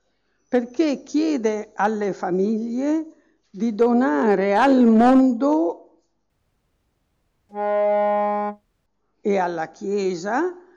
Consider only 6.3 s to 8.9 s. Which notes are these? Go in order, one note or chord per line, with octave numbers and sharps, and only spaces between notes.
G#3